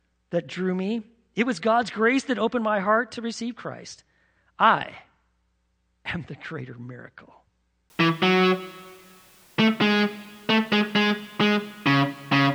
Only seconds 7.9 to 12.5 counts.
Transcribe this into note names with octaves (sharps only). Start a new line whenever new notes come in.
E3
F#3
A3
G#3
A3
G#3
G#3
G#3
C#3
C#3